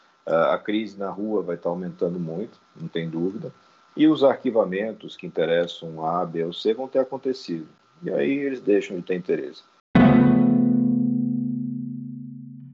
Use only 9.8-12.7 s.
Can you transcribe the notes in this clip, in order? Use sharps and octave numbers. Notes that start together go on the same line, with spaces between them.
C#3 F3 A3 B3